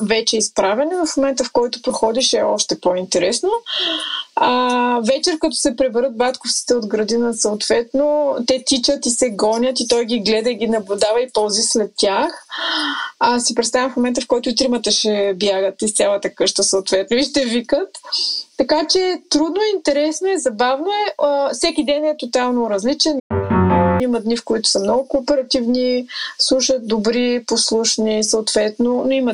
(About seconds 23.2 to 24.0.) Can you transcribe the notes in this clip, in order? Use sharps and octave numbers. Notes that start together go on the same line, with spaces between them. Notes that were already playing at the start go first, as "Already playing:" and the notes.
G2 G3
F#2 F#3
F2 F3